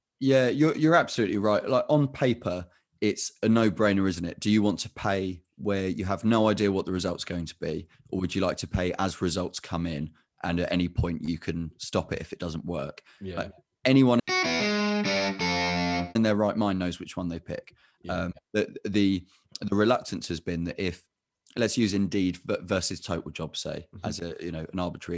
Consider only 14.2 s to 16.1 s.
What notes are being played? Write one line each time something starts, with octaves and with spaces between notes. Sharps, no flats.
F#4
B3 E4
G#3
G3 D4
F2 A4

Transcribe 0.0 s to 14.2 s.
Yeah you're you're absolutely right. Like on paper it's a no-brainer isn't it? Do you want to pay where you have no idea what the result's going to be or would you like to pay as results come in and at any point you can stop it if it doesn't work? Yeah. Like, anyone